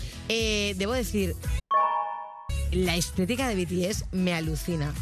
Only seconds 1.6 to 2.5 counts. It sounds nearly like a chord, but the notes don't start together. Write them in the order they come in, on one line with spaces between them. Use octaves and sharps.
C#6 D#5 G#5 B5 A#5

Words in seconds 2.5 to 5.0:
la estética de BTS me alucina.